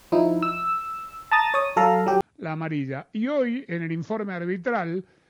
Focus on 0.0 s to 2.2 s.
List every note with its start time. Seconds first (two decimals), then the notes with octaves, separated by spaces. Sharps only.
0.12 F3 D#4 E4
0.43 E6
1.31 A5 A#5 D#6 A6
1.54 C#5 D#6
1.76 F#3 A4 F5 A#5
2.06 F#3 G4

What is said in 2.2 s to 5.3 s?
la amarilla. Y hoy, en el informe arbitral,